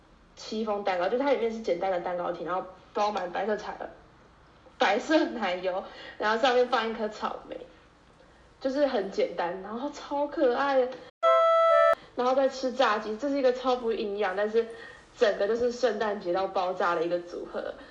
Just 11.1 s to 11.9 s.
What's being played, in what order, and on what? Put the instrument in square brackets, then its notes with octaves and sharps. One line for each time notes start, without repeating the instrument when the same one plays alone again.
[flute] C5 [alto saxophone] E5
[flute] D5